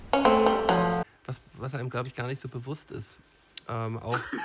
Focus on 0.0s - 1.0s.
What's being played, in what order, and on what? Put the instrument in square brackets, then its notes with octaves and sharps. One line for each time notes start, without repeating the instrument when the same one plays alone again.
[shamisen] C#4
[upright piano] A3 [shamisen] C4
[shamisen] G3
[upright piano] F3 [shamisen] F#3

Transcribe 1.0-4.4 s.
was, was einem, glaube ich, gar nicht so bewusst ist. Ähm, auch,